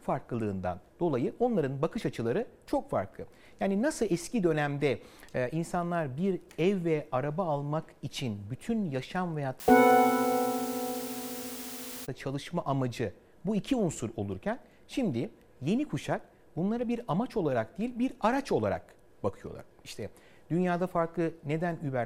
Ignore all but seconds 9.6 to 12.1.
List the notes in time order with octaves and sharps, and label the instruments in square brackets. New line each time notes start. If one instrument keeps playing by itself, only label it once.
[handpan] B3 C4 A4 B4 F#5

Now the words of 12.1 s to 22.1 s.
da çalışma amacı bu iki unsur olurken şimdi yeni kuşak bunlara bir amaç olarak değil bir araç olarak bakıyorlar. İşte dünyada farklı neden Uber